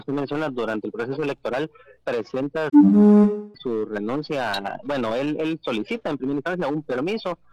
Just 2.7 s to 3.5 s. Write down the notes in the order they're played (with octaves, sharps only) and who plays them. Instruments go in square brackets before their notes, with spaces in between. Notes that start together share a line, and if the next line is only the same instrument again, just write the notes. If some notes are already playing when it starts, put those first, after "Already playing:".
[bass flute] D4
G3
G#3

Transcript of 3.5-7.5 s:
su renuncia, bueno, él, él solicita en primera instancia un permiso